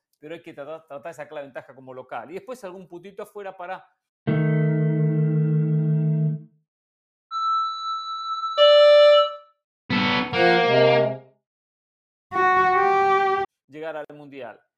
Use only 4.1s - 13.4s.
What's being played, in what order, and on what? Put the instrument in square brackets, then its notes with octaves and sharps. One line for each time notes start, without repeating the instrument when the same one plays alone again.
[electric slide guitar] D#3 A3
[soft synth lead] E6
[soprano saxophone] D5
[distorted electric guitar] B3 A4
[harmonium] F3 F#5 [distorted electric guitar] A#3
[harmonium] C3 G#3
[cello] F#4
G4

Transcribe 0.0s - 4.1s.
pero hay que tratar, de sacar la ventaja como local. Y después algún puntito afuera para